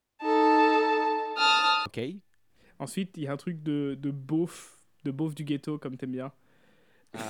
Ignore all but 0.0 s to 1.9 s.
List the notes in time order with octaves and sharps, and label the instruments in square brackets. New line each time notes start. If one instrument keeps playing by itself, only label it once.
[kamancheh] D#4 A4 [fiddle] A5
[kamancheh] A5 [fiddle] D#6 F6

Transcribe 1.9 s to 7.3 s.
Ok. Ensuite il y a un truc de, de beauf, de beauf du ghetto comme t'aimes bien, qui Ah.